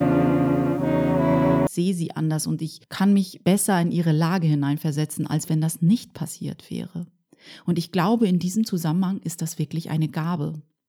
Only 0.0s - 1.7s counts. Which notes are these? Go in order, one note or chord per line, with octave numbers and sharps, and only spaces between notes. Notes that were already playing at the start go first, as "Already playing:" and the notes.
Already playing: E2 C#3 F3 D4
E2 C#3 F#3 D#4
E4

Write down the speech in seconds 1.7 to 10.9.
sehe sie anders und ich kann mich besser in ihre Lage hineinversetzen, als wenn das nicht passiert wäre. Und ich glaube, in diesem Zusammenhang ist das wirklich eine Gabe.